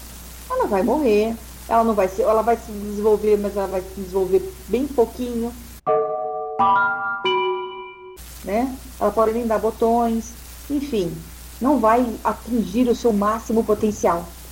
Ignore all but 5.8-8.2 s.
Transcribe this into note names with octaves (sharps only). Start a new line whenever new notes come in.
A4 D#5 F#5 D6
G5 B5 D6
F6
F#4 B5 D7 F#7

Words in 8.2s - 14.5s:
né? Ela pode nem dar botões, enfim, não vai atingir o seu máximo potencial.